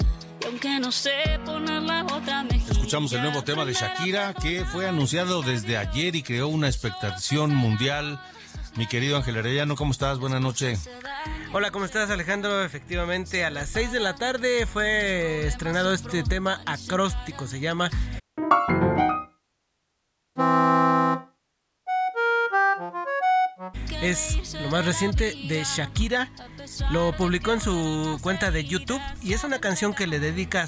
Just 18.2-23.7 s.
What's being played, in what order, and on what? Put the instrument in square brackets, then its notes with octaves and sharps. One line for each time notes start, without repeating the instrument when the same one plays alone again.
[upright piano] D#4 E4
F5 C#6 E6
F#1 E3 C7
G1 D2 F3
D#4 F#5 G5
D#6
[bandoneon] E3 C4
[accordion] F#5
A#4
G4
F3
F4
C#5
F#5
F#3